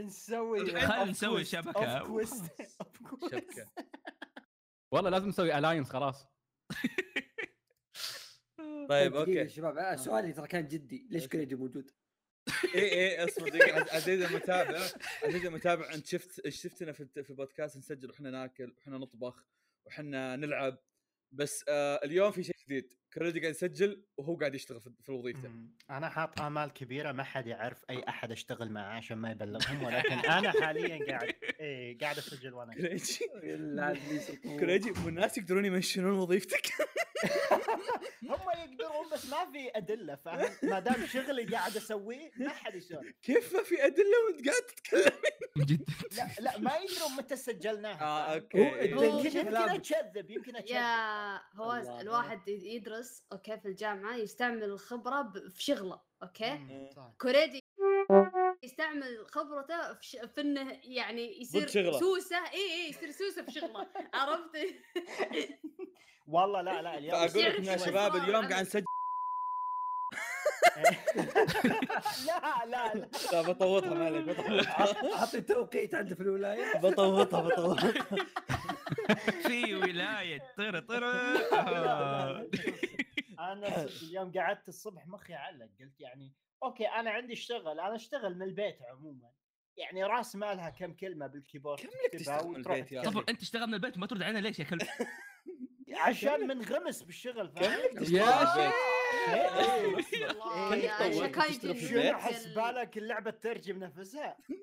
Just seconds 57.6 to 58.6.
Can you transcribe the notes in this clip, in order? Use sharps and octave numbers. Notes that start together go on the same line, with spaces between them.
G4
G3 F#4
F#4